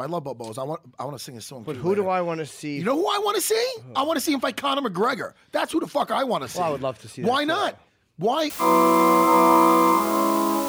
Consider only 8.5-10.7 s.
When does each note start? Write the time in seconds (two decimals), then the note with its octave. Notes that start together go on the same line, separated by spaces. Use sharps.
8.59 F#3 B3 E4 C6 D6
9.26 F#3 B3 E4
9.93 G#3 C#4 E4